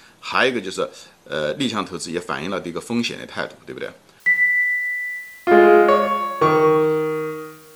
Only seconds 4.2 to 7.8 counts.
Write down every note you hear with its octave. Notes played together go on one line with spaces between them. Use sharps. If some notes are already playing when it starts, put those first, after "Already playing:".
B6
G#3 F4
C#5
D#3 C#6